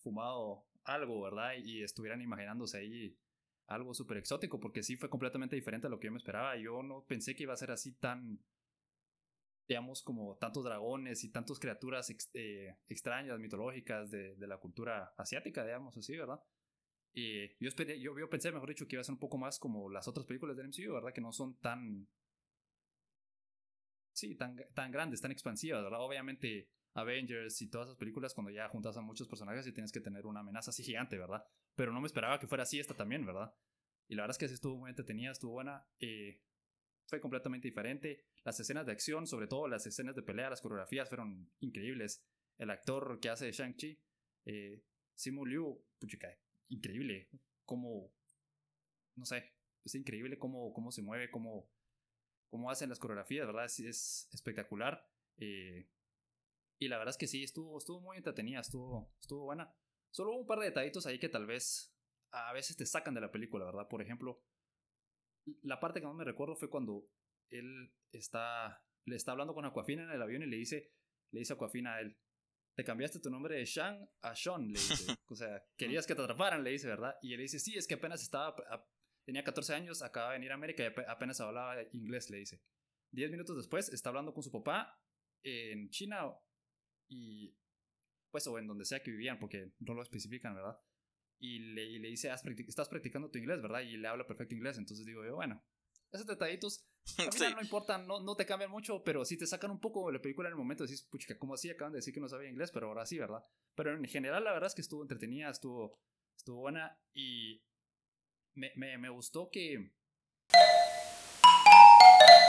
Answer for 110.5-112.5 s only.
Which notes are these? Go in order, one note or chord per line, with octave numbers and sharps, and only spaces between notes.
F5
D#5
B5
G#5
A#5
F#5
D#5
F5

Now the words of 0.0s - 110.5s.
fumado algo, ¿verdad? Y estuvieran imaginándose ahí algo súper exótico, porque sí fue completamente diferente a lo que yo me esperaba. Yo no pensé que iba a ser así tan. Digamos, como tantos dragones y tantas criaturas eh, extrañas, mitológicas de, de la cultura asiática, digamos así, ¿verdad? Y yo, yo, pensé, mejor dicho, que iba a ser un poco más como las otras películas del MCU, ¿verdad? Que no son tan. Sí, tan, tan grandes, tan expansivas, ¿verdad? Obviamente, Avengers y todas esas películas, cuando ya juntas a muchos personajes y tienes que tener una amenaza así gigante, ¿verdad? Pero no me esperaba que fuera así esta también, ¿verdad? Y la verdad es que sí estuvo muy entretenida, estuvo buena. Eh, fue completamente diferente. Las escenas de acción, sobre todo las escenas de pelea, las coreografías fueron increíbles. El actor que hace Shang-Chi, eh, Simu Liu, puchica, increíble cómo, no sé, es increíble cómo, cómo se mueve, cómo, cómo hacen las coreografías, ¿verdad? Es, es espectacular. Eh, y la verdad es que sí, estuvo, estuvo muy entretenida, estuvo, estuvo buena. Solo hubo un par de detallitos ahí que tal vez a veces te sacan de la película, ¿verdad? Por ejemplo, la parte que más me recuerdo fue cuando él está, le está hablando con Aquafina en el avión y le dice, le dice Aquafina a él, te cambiaste tu nombre de Shang a Sean, le dice. O sea, querías que te atraparan, le dice, ¿verdad? Y él dice, sí, es que apenas estaba, tenía 14 años, acaba de venir a América y apenas hablaba inglés, le dice. Diez minutos después está hablando con su papá en China y pues o en donde sea que vivían, porque no lo especifican, ¿verdad? Y le, y le dice, estás practicando tu inglés, ¿verdad? Y le habla perfecto inglés, entonces digo yo, bueno, esos detallitos a mí no importan, no, no te cambian mucho, pero si te sacan un poco de la película en el momento, decís, pucha, como así acaban de decir que no sabía inglés, pero ahora sí, ¿verdad? Pero en general la verdad es que estuvo entretenida, estuvo, estuvo buena y me, me, me gustó que